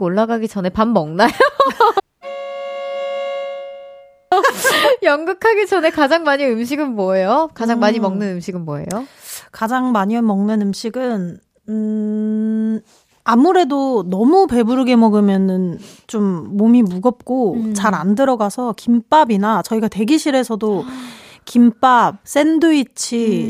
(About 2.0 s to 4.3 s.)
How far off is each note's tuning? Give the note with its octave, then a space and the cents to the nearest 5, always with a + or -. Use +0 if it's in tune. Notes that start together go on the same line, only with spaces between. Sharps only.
C#5 +0 F5 +20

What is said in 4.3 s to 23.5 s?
연극하기 전에 가장 많이 음식은 뭐예요? 가장 음. 많이 먹는 음식은 뭐예요? 가장 많이 먹는 음식은, 음, 아무래도 너무 배부르게 먹으면은 좀 몸이 무겁고 음. 잘안 들어가서 김밥이나 저희가 대기실에서도 김밥, 샌드위치